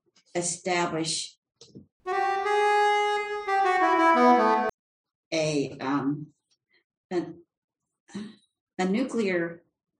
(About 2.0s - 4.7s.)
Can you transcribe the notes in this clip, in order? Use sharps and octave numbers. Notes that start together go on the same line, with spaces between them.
F#4
G4
G#4
G4
F#4
E4
E4
B3
A3